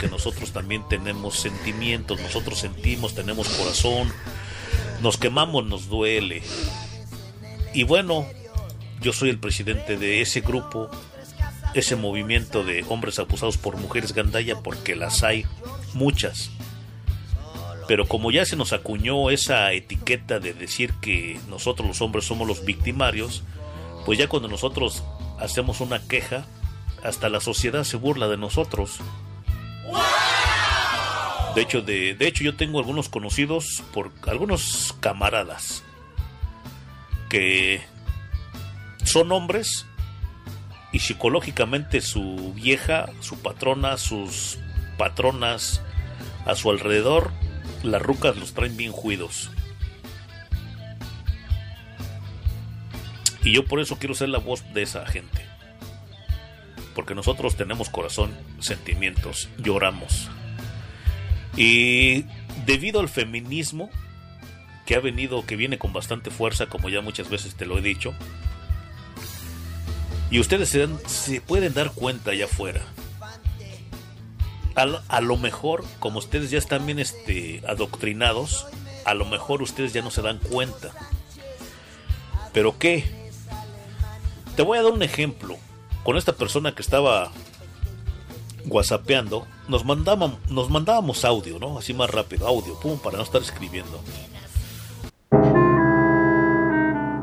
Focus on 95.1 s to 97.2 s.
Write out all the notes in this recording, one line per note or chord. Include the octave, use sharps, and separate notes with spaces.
C#2 C3 D#3 G#3
F4
E4
D#4
D4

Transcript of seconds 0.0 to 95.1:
que nosotros también tenemos sentimientos, nosotros sentimos, tenemos corazón, nos quemamos, nos duele. Y bueno, yo soy el presidente de ese grupo, ese movimiento de hombres abusados por mujeres gandaya, porque las hay muchas pero como ya se nos acuñó esa etiqueta de decir que nosotros los hombres somos los victimarios, pues ya cuando nosotros hacemos una queja, hasta la sociedad se burla de nosotros. De hecho, de, de hecho yo tengo algunos conocidos por algunos camaradas que son hombres y psicológicamente su vieja, su patrona, sus patronas a su alrededor las rucas los traen bien juidos. Y yo por eso quiero ser la voz de esa gente. Porque nosotros tenemos corazón, sentimientos, lloramos. Y debido al feminismo que ha venido, que viene con bastante fuerza, como ya muchas veces te lo he dicho, y ustedes se, dan, se pueden dar cuenta allá afuera, a, a, lo mejor, como ustedes ya están bien este, adoctrinados, a lo mejor ustedes ya no se dan cuenta. ¿Pero qué? Te voy a dar un ejemplo. Con esta persona que estaba whatsappeando, nos, mandábamos, nos mandábamos audio, ¿no? Así más rápido, audio, pum, para no estar escribiendo.